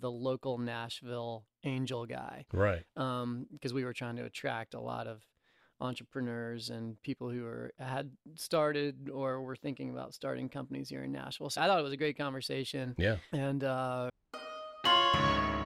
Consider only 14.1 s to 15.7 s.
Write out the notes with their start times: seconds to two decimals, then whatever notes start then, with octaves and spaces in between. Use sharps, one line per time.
14.34 D#5
14.85 F4 C#5 C6 F#7
15.13 C#2 G#2 D#3 E5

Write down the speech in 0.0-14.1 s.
the local Nashville angel guy Right. um, because we were trying to attract a lot of entrepreneurs and people who were had started or were thinking about starting companies here in Nashville. So I thought it was a great conversation, Yeah. and uh,